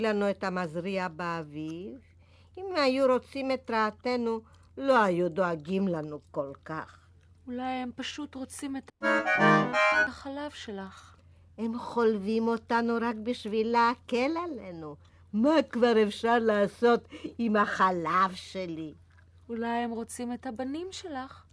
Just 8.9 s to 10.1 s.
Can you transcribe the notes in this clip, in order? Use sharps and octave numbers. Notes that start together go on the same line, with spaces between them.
A3 D#4 E4 C#5 F6
C#5 D#5 F#5 G5
D#3 G#3 D#4 F4 G4 D5
B3
D#5 G5 G#5 C6 E6 F6
E2 D#4 G#5 F#6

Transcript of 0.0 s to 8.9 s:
לנו את המזריע באביב. אם היו רוצים את רעתנו, לא היו דואגים לנו כל כך. אולי הם פשוט רוצים את